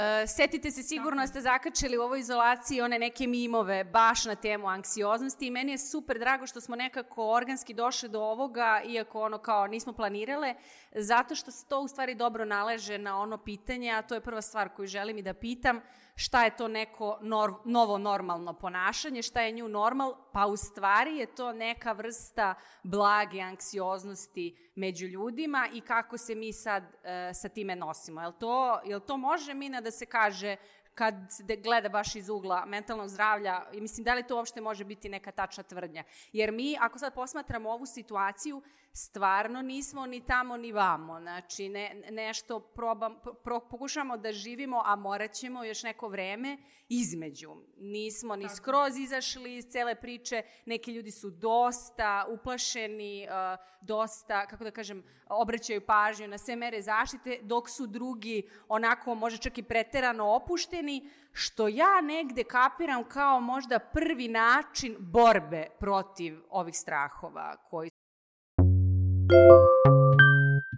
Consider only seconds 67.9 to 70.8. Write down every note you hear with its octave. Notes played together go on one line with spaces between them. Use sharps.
F#2
F4 C5 E5
C5 D6
C#3
G6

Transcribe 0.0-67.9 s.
Uh, setite se, sigurno tako. ste zakačili u ovoj izolaciji one neke mimove baš na temu anksioznosti i meni je super drago što smo nekako organski došli do ovoga, iako ono kao nismo planirale, zato što se to u stvari dobro naleže na ono pitanje, a to je prva stvar koju želim i da pitam, šta je to neko nor, novo normalno ponašanje, šta je nju normal, pa u stvari je to neka vrsta blage anksioznosti među ljudima i kako se mi sad uh, sa time nosimo. Jel to, jel to može, Mina, da se kaže kad se gleda baš iz ugla mentalnog zdravlja i mislim da li to uopšte može biti neka tačna tvrdnja. Jer mi, ako sad posmatramo ovu situaciju, stvarno nismo ni tamo ni vamo. Znači, ne, nešto probam, pro, pokušamo da živimo, a morat ćemo još neko vreme između. Nismo ni skroz izašli iz cele priče, neki ljudi su dosta uplašeni, uh, dosta, kako da kažem, obraćaju pažnju na sve mere zaštite, dok su drugi onako, može čak i preterano opušteni, što ja negde kapiram kao možda prvi način borbe protiv ovih strahova koji